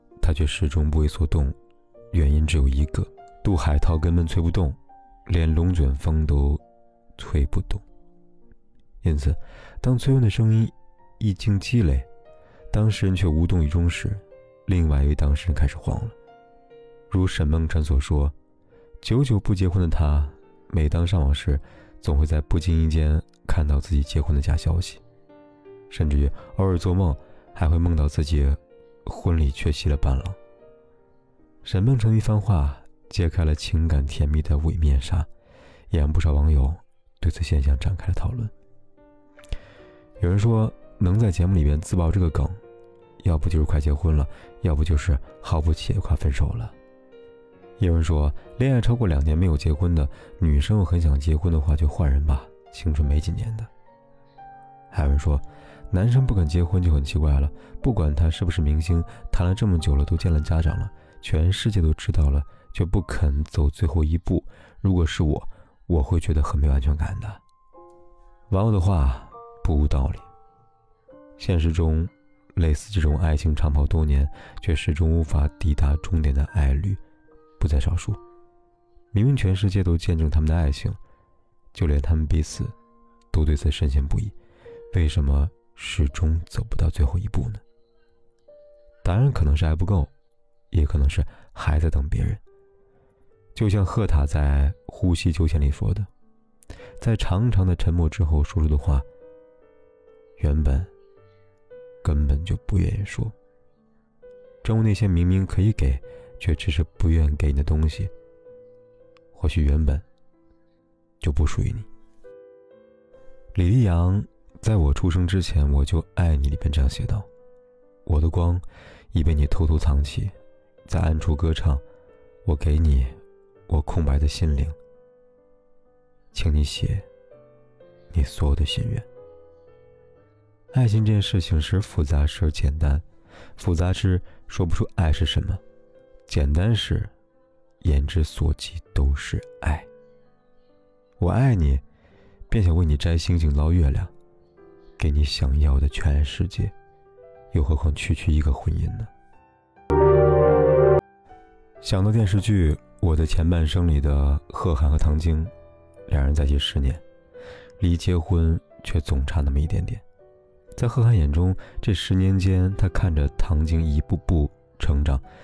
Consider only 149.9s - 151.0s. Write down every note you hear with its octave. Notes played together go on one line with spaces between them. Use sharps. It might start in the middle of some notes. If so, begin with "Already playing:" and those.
Already playing: D#2 D3 F#4 G4 A#4
D5
C5
C5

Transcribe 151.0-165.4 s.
想到电视剧。我的前半生里的贺涵和唐晶，两人在一起十年，离结婚却总差那么一点点。在贺涵眼中，这十年间，他看着唐晶一步步成长，